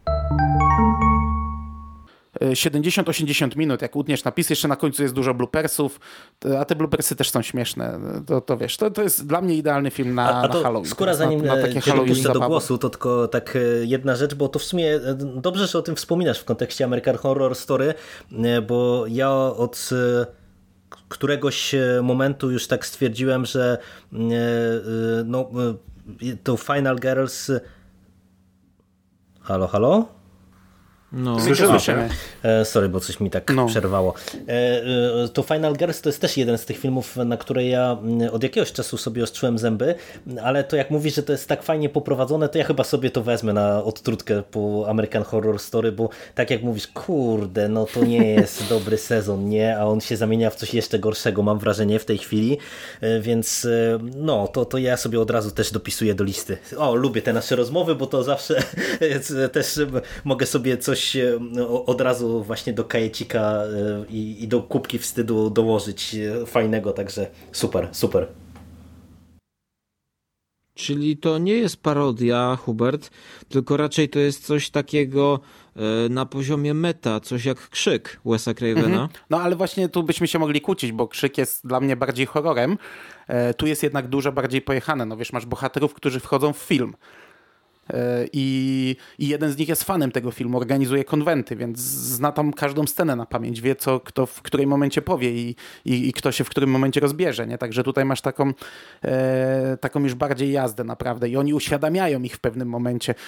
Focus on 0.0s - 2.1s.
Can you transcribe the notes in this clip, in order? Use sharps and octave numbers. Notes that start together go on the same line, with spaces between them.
D2 E5
D3
G5
D2
C#6
A#5
A3
D2 C#6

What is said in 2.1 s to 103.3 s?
70-80 minut, jak utniesz napis, jeszcze na końcu jest dużo bloopersów, a te bloopersy też są śmieszne. To, to wiesz, to, to jest dla mnie idealny film na, a, a to na Halloween. Skóra, zanim na, na takie cię dopuszczę do głosu, to tylko tak e, jedna rzecz, bo to w sumie e, dobrze, że o tym wspominasz w kontekście American Horror Story, e, bo ja od któregoś momentu już tak stwierdziłem, że no, to Final Girls Halo, halo? No, słyszymy. E, sorry, bo coś mi tak no. przerwało. E, e, to Final Girls to jest też jeden z tych filmów, na które ja mm, od jakiegoś czasu sobie ostrzyłem zęby, ale to jak mówisz, że to jest tak fajnie poprowadzone, to ja chyba sobie to wezmę na odtrutkę po American Horror Story, bo tak jak mówisz, kurde, no to nie jest dobry sezon, nie? A on się zamienia w coś jeszcze gorszego, mam wrażenie w tej chwili, więc no, to, to ja sobie od razu też dopisuję do listy. O, lubię te nasze rozmowy, bo to zawsze też mogę sobie coś coś no, od razu właśnie do kajecika e, i, i do kubki wstydu dołożyć e, fajnego, także super, super. Czyli to nie jest parodia, Hubert, tylko raczej to jest coś takiego e, na poziomie meta, coś jak krzyk Wesa Cravena. Mhm. No ale właśnie tu byśmy się mogli kłócić, bo krzyk jest dla mnie bardziej horrorem. tu jest jednak dużo bardziej pojechane. No wiesz, masz bohaterów, którzy wchodzą w film. I, I, jeden z nich jest fanem tego filmu, organizuje konwenty, więc zna tam każdą scenę na pamięć, wie co kto w którym momencie powie i, i, i kto się w którym momencie rozbierze. Nie? Także tutaj masz taką, e, taką już bardziej jazdę naprawdę i oni uświadamiają ich w pewnym momencie.